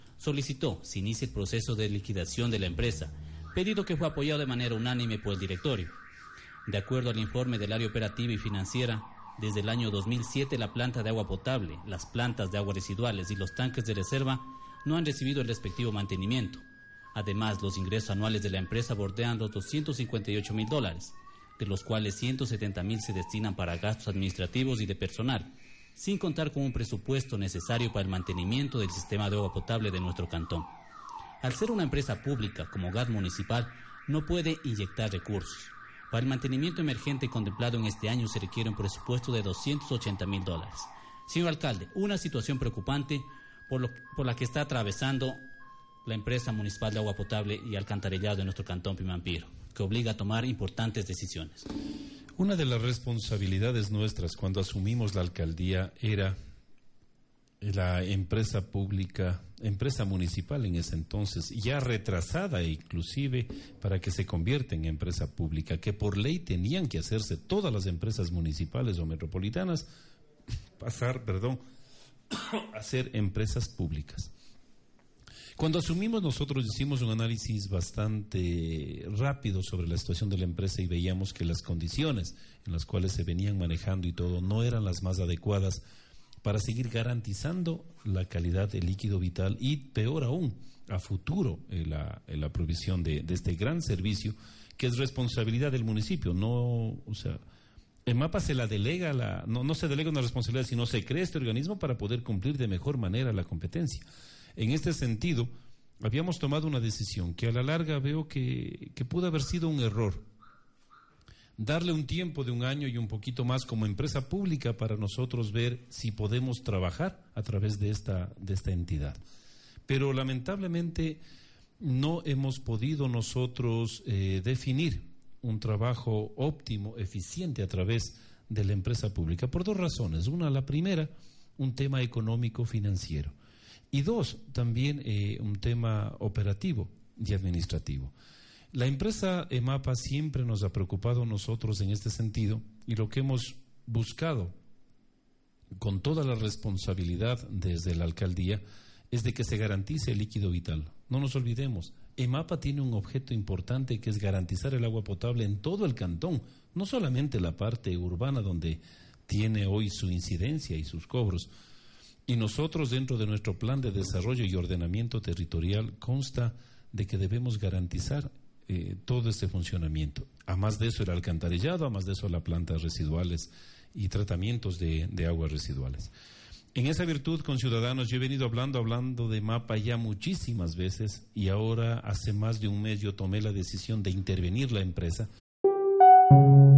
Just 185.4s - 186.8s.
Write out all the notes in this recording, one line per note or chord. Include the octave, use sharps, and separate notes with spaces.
G4
F#5
C#3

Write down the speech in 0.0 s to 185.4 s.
solicitó se inicie el proceso de liquidación de la empresa, pedido que fue apoyado de manera unánime por el directorio. De acuerdo al informe del área operativa y financiera, desde el año 2007 la planta de agua potable, las plantas de agua residuales y los tanques de reserva no han recibido el respectivo mantenimiento Además, los ingresos anuales de la empresa bordean los 258 mil dólares, de los cuales 170 mil se destinan para gastos administrativos y de personal, sin contar con un presupuesto necesario para el mantenimiento del sistema de agua potable de nuestro cantón. Al ser una empresa pública como GAT municipal, no puede inyectar recursos. Para el mantenimiento emergente contemplado en este año se requiere un presupuesto de 280 mil dólares. Señor alcalde, una situación preocupante por, por la que está atravesando la empresa municipal de agua potable y alcantarillado de nuestro cantón Pimampiro, que obliga a tomar importantes decisiones. Una de las responsabilidades nuestras cuando asumimos la alcaldía era la empresa pública, empresa municipal en ese entonces, ya retrasada inclusive para que se convierta en empresa pública, que por ley tenían que hacerse todas las empresas municipales o metropolitanas pasar, perdón, a ser empresas públicas. Cuando asumimos nosotros hicimos un análisis bastante rápido sobre la situación de la empresa y veíamos que las condiciones en las cuales se venían manejando y todo no eran las más adecuadas para seguir garantizando la calidad del líquido vital y peor aún a futuro eh, la, la, provisión de, este gran servicio que es responsabilidad del municipio, no, o sea, el mapa se la delega, la, no, no se delega una responsabilidad, sino se crea este organismo para poder cumplir de mejor manera la competencia. En este sentido, habíamos tomado una decisión que a la larga veo que, que pudo haber sido un error. Darle un tiempo de un año y un poquito más como empresa pública para nosotros ver si podemos trabajar a través de esta, de esta entidad. Pero lamentablemente no hemos podido nosotros eh, definir un trabajo óptimo, eficiente a través de la empresa pública, por dos razones. Una, la primera, un tema económico financiero. Y dos, también eh, un tema operativo y administrativo. La empresa EMAPA siempre nos ha preocupado a nosotros en este sentido y lo que hemos buscado con toda la responsabilidad desde la alcaldía es de que se garantice el líquido vital. No nos olvidemos, EMAPA tiene un objeto importante que es garantizar el agua potable en todo el cantón, no solamente la parte urbana donde tiene hoy su incidencia y sus cobros. Y nosotros dentro de nuestro plan de desarrollo y ordenamiento territorial consta de que debemos garantizar eh, todo este funcionamiento. A más de eso el alcantarillado, a más de eso las plantas residuales y tratamientos de, de aguas residuales. En esa virtud con Ciudadanos yo he venido hablando, hablando de mapa ya muchísimas veces y ahora hace más de un mes yo tomé la decisión de intervenir la empresa,